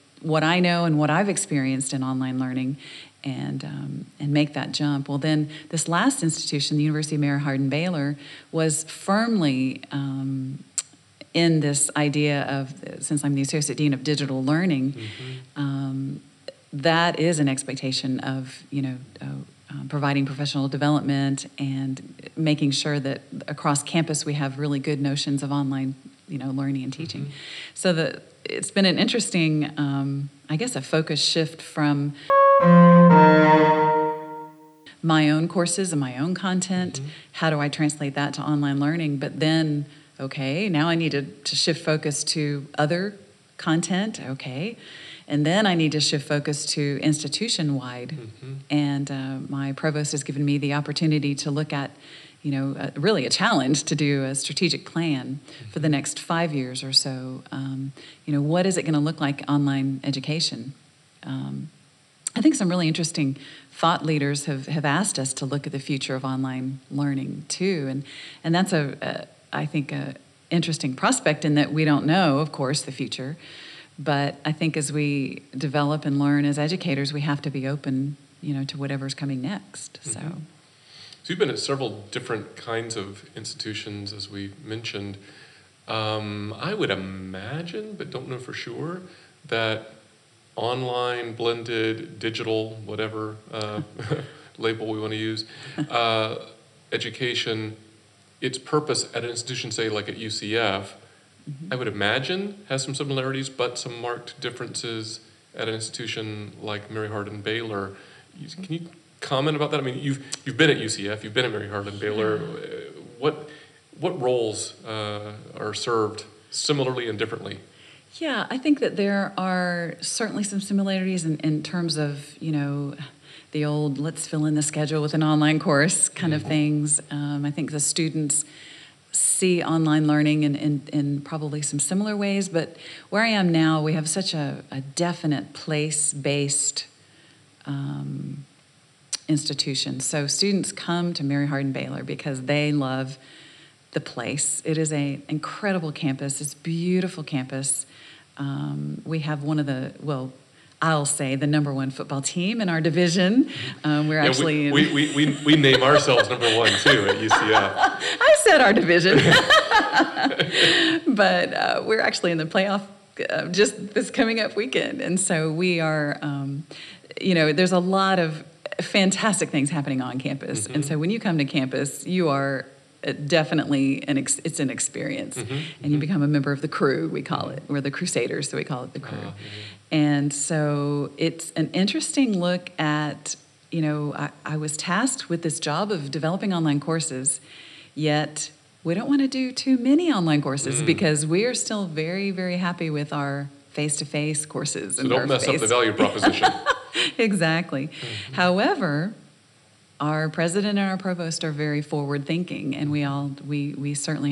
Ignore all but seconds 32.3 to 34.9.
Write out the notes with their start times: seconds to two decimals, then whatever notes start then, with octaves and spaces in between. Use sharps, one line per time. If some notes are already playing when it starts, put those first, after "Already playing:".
Already playing: C#5
32.60 F3 C5
33.10 D#3 A#4
33.59 A#4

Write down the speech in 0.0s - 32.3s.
what i know and what i've experienced in online learning and um, and make that jump. Well, then this last institution, the University of Mary Hardin Baylor, was firmly um, in this idea of since I'm the associate dean of digital learning, um, that is an expectation of you know. Uh, um, providing professional development and making sure that across campus we have really good notions of online you know learning and teaching so the it's been an interesting, um, I guess, a focus shift from